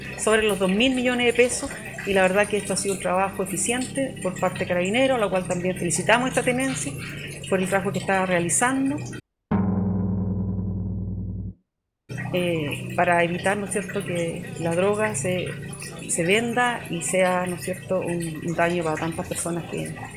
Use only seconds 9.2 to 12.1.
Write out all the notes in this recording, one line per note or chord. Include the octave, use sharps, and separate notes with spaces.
A#1 G2 F#3 G#3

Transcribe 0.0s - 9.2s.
sobre los 2 mil millones de pesos y la verdad que esto ha sido un trabajo eficiente por parte de Carabineros, la cual también felicitamos esta tenencia por el trabajo que está realizando